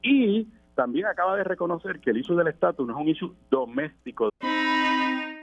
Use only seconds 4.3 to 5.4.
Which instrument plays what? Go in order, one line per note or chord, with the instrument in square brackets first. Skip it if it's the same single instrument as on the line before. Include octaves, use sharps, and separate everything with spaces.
[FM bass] C4 [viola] D#4 [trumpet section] B5